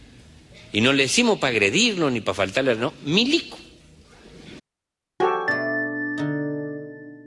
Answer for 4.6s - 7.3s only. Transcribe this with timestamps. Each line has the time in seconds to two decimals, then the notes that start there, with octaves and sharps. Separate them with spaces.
5.20 F3 F#4 G4 A4 G#5
5.48 B2 A3 D4 A6
6.18 D3 D#4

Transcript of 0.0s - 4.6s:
Y no le decimos para agredirnos ni para faltarle, no, milico.